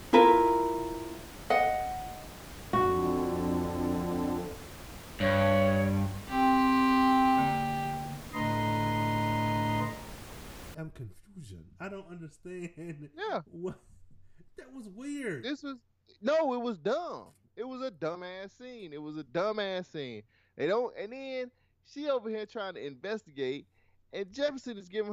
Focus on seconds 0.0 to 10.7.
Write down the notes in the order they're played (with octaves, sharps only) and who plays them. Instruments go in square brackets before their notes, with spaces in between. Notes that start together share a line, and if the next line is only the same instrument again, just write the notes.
[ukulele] E4 F4 A#4 B4
D#5 F#5
[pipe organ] F2 D3 [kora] F#4
[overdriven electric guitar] G2 [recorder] C#5
[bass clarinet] C4 [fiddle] G4
[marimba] D3 A#3
[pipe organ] A2 D3 B4 D#5 A#5 C6